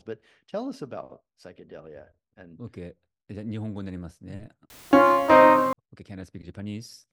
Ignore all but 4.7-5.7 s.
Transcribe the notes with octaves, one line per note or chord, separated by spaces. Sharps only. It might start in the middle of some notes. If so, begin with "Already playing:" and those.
C#4 F4
C4 D#4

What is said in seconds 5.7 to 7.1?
OK, can I speak Japanese?